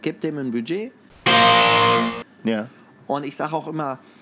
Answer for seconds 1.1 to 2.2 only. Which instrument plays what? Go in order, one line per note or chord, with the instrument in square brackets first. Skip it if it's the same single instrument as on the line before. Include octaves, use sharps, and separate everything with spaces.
[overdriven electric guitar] A#3 C5